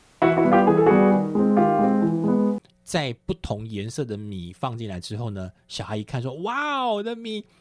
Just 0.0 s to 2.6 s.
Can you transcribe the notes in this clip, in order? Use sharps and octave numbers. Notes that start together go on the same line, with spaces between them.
E3 E4 F#4
E4 F#4
G3 B3
F4 G4
E3 G#4
A4
G3 B3 F#4 G#4
D#3
G#3 C4
D#3 F4 G4
G#3 C4
E3
G#3 B3